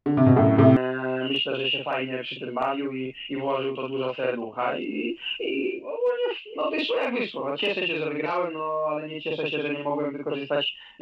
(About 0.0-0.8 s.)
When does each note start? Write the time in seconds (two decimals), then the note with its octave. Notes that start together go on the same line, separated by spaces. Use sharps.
0.06 D3
0.17 C3
0.26 B2
0.36 F#2 A2
0.58 A2 C3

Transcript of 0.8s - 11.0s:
myślę, że się fajnie przy tym bawił i, i włożył to dużo serducha. I, i ogólnie no, wyszło jak wyszło. No, cieszę się, że wygrałem, no ale nie cieszę się, że nie mogłem wykorzystać